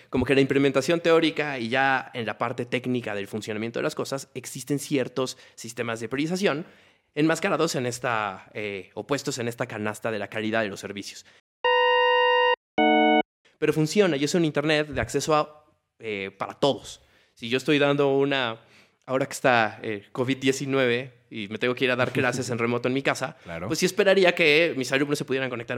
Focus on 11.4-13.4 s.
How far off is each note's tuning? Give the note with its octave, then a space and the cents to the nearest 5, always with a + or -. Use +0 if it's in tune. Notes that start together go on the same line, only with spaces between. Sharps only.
B4 +10 A#5 +0
A3 +25 D#4 -20 F#5 +0